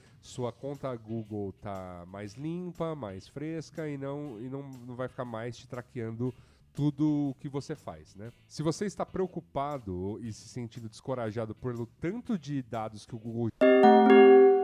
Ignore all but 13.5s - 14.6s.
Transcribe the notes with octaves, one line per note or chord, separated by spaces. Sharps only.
C4 G4 D#5
A3 F#5
C4 G4